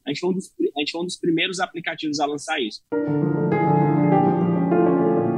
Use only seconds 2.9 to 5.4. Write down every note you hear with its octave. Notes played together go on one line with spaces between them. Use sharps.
D4 A#4
D3
F3
A3
F3 G#4
D3
F3
D4
G#4
A#2 G4
F3
F3
C#4
A3 F4
C#4
A3
A#2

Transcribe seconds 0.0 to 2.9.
A gente, foi um dos, a gente foi um dos primeiros aplicativos a lançar isso.